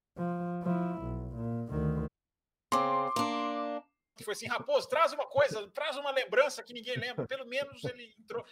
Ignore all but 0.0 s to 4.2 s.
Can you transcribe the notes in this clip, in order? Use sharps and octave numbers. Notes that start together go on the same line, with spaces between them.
F3
F3 E4
B1
A#2
D2 D#3
C#3 C4 C6 D6
A#3 D4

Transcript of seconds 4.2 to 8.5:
que foi assim: Raposo, traz uma coisa, traz uma lembrança que ninguém lembra. Pelo menos ele entrou.